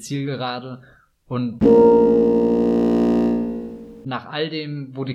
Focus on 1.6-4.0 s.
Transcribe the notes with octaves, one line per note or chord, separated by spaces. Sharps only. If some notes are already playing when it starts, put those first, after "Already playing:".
A#1 A3 C#4 A#4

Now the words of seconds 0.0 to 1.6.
Zielgerade und